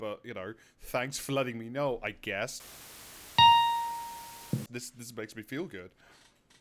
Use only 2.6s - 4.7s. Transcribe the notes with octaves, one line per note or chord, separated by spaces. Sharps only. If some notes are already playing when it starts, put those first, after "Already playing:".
A#5